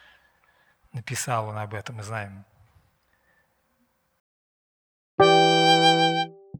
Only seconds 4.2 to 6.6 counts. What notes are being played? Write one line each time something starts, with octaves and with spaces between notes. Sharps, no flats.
E3 G4 D5 G5